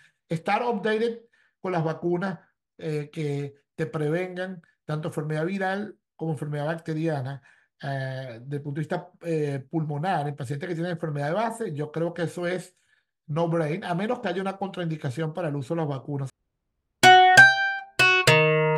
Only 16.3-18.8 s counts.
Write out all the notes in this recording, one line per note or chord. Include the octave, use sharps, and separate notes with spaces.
F#4
G5
F#4
D#3